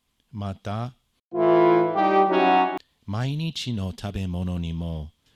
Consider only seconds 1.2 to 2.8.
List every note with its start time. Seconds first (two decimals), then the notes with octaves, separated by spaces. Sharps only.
1.34 A2 E3 E4 F4
1.95 G3 D#4 G4
2.29 F#3 C#4 D#4 E4 F#4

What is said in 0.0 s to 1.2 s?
また